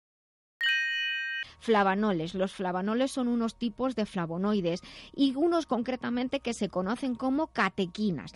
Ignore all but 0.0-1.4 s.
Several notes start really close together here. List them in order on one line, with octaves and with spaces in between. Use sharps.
A#6 F#7 G6 D#7